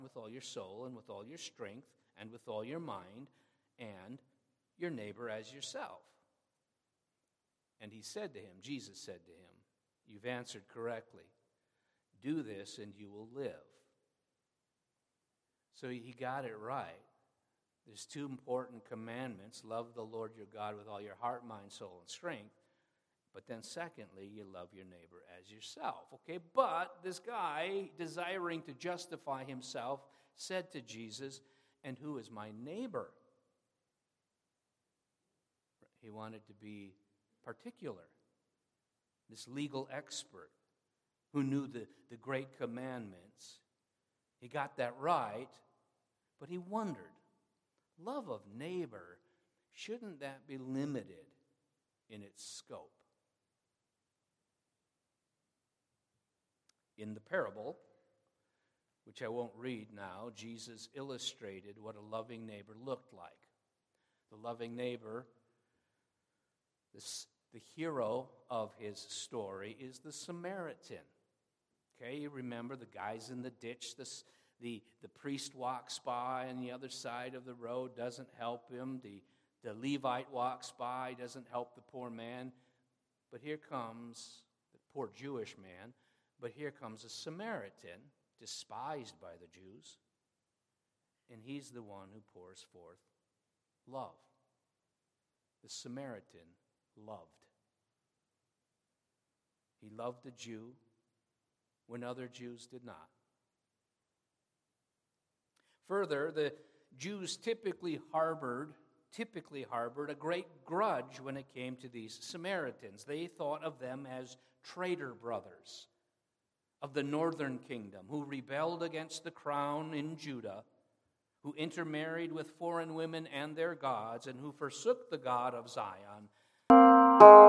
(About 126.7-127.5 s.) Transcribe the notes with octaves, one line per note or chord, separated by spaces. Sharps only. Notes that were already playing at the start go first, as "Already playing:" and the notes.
Already playing: A#3 C4
G#3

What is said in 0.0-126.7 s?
with all your soul, and with all your strength, and with all your mind, and your neighbor as yourself. And he said to him, Jesus said to him, You've answered correctly. Do this, and you will live. So he got it right. There's two important commandments love the Lord your God with all your heart, mind, soul, and strength. But then, secondly, you love your neighbor as yourself. Okay, but this guy, desiring to justify himself, said to Jesus, And who is my neighbor? He wanted to be particular, this legal expert who knew the, the great commandments. He got that right, but he wondered love of neighbor, shouldn't that be limited in its scope? In the parable, which I won't read now, Jesus illustrated what a loving neighbor looked like. The loving neighbor, this, the hero of his story, is the Samaritan. Okay, you remember the guys in the ditch, the, the, the priest walks by on the other side of the road, doesn't help him. The, the Levite walks by, doesn't help the poor man. But here comes the poor Jewish man, but here comes a Samaritan, despised by the Jews, and he's the one who pours forth love. The Samaritan loved. He loved the Jew when other Jews did not. Further, the Jews typically harbored typically harbored a great grudge when it came to these Samaritans. They thought of them as traitor brothers of the northern kingdom who rebelled against the crown in Judah, who intermarried with foreign women and their gods, and who forsook the God of Zion.